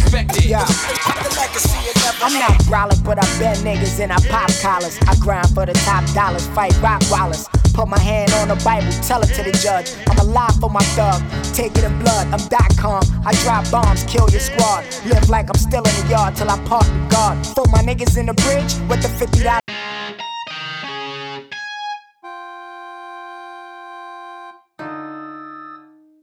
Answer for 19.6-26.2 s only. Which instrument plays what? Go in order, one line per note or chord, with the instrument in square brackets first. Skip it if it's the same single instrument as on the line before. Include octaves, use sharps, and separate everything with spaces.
[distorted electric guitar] G#3 F4
A#5
D#5 G5
C#4 G#4
G#5
[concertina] F4 G5
[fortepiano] D3 F4 [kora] D#4 [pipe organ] D#6 E6 A6